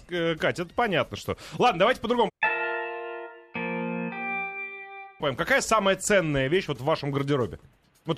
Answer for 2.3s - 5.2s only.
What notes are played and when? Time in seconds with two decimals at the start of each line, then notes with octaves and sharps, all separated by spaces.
2.43 F4 A#4 E5 A5
3.55 F3 A#3
4.12 G4